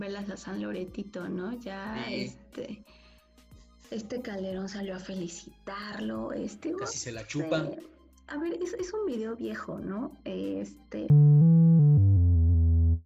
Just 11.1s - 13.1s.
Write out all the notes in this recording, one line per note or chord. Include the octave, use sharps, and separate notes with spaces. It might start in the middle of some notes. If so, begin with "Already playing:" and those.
Already playing: D3
E3
D3
G2
F2
E2
F2
E2